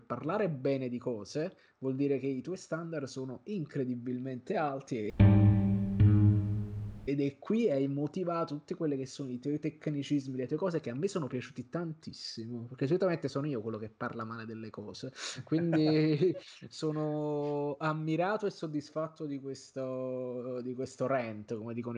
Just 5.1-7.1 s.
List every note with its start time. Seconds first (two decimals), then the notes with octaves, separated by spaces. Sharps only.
5.20 G#2 G3
6.00 G#2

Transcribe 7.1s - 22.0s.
ed è qui hai motivato tutti quelli che sono i tuoi tecnicismi, le tue cose che a me sono piaciuti tantissimo, perché solitamente sono io quello che parla male delle cose. Quindi sono ammirato e soddisfatto di questo, di questo rant, come dicono